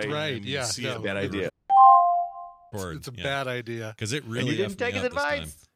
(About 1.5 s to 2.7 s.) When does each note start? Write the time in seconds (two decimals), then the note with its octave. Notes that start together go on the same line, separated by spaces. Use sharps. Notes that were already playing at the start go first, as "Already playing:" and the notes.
1.70 G5
1.77 C6
1.84 F5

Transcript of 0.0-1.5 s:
the Right, you yeah, see no. Bad idea.